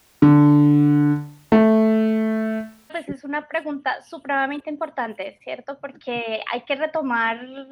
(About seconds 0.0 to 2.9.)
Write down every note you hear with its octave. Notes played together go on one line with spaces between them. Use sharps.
D3
A3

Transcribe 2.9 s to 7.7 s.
pues es una pregunta supremamente importante, ¿cierto? Porque hay que retomar,